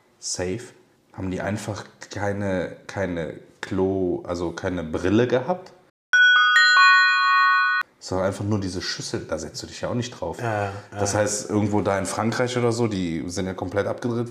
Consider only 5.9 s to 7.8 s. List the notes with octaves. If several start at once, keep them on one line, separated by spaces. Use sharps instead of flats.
F#6
D#6
A#6
C#6